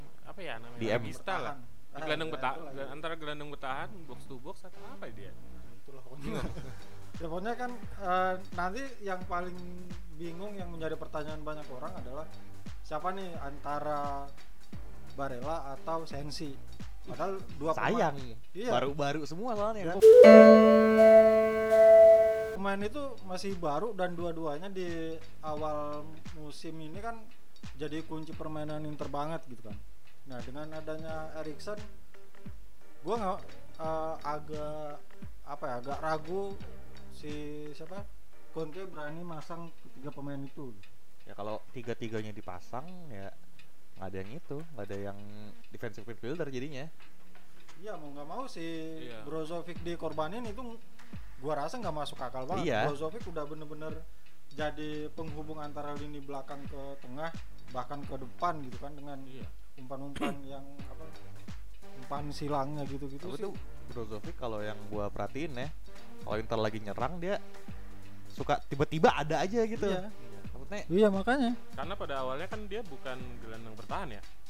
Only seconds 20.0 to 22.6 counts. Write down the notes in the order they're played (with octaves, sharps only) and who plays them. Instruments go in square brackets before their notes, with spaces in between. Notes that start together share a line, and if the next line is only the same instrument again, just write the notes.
[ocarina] A4
B4
[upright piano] A3 [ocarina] D5
[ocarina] E5
E5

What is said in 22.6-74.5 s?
pemain itu masih baru dan dua-duanya di awal musim ini kan jadi kunci permainan Inter banget gitu kan. Nah dengan adanya Erikson gua nggak eh, agak apa ya agak ragu si siapa? Conte berani masang ketiga pemain itu. Ya kalau tiga-tiganya dipasang ya nggak ada yang itu nggak ada yang defensive midfielder jadinya iya mau nggak mau si Iya. Brozovic dikorbanin itu gua rasa nggak masuk akal banget Iya. Brozovic udah bener-bener jadi penghubung antara lini belakang ke tengah bahkan ke depan gitu kan dengan Iya. umpan-umpan yang apa umpan silangnya gitu-gitu Tapi sih tuh Brozovic kalau yang gua perhatiin ya kalau Inter lagi nyerang dia suka tiba-tiba ada aja gitu Iya. maksudnya iya makanya Karena pada awalnya kan dia bukan gelandang bertahan ya.